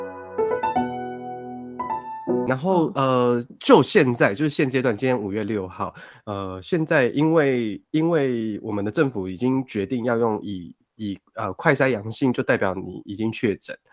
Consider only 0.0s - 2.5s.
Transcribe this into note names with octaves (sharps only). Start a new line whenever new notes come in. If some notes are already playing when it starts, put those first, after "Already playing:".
Already playing: F#2 B4
A4
B4
A5
E2 B2 B3 F#5
B5
A5
B2 F#3 B3